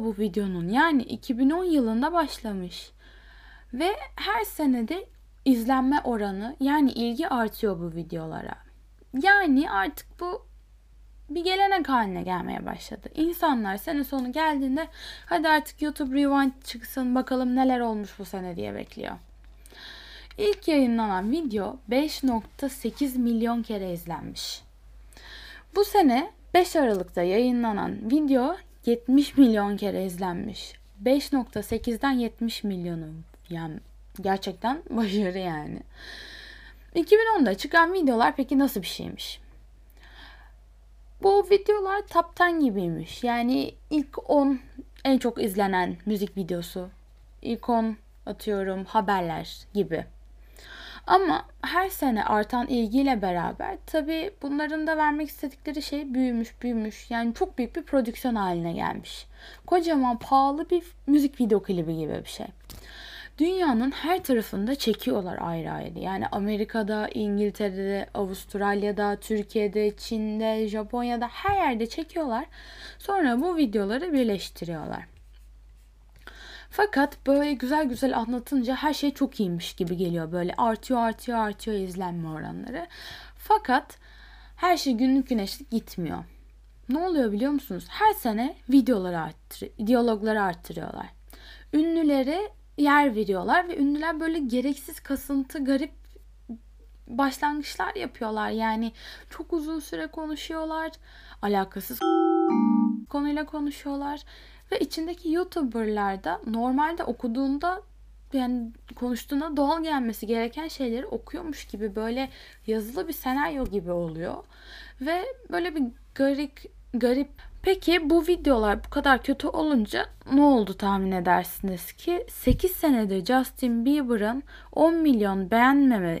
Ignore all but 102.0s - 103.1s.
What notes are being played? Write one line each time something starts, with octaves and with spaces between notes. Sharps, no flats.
E4 F#4 G5
G#3 A#3 D4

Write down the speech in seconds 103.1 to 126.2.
konuyla konuşuyorlar ve içindeki YouTuber'lar da normalde okuduğunda yani konuştuğunda doğal gelmesi gereken şeyleri okuyormuş gibi böyle yazılı bir senaryo gibi oluyor. Ve böyle bir garip garip Peki bu videolar bu kadar kötü olunca ne oldu tahmin edersiniz ki 8 senedir Justin Bieber'ın 10 milyon beğenmeme